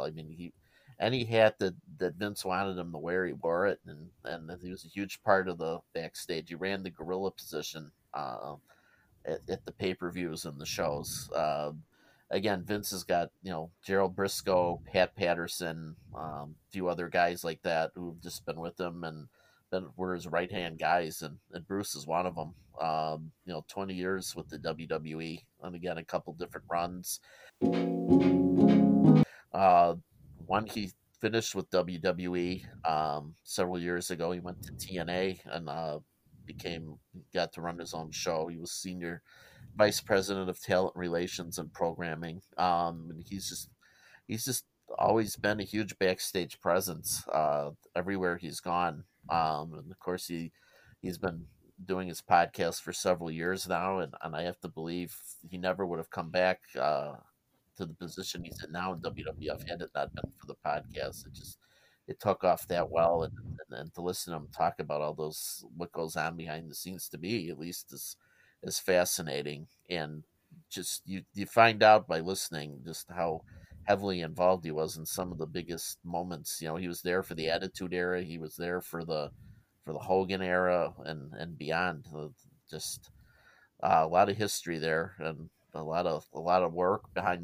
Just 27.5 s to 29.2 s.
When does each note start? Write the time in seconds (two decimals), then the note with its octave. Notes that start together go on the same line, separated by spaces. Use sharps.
27.61 F3 A#3 C#4 F#4 B4
28.08 F2 C#3 F#3 C#4
28.56 F2 C#3 F3 G#3
29.04 D#3 G#3 B3